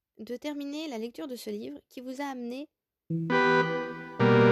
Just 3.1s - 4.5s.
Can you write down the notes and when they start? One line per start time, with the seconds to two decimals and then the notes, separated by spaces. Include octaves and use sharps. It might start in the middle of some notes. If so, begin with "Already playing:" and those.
Already playing: E3
3.30 B3 G4 B4
4.20 B2 G3 A#3